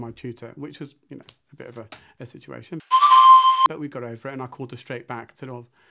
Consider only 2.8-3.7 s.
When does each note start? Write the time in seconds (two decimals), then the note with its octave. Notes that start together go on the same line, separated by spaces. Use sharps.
2.91 C6
3.01 D6
3.10 C6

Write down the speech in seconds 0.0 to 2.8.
my tutor, which was, you know, a bit of a, a situation.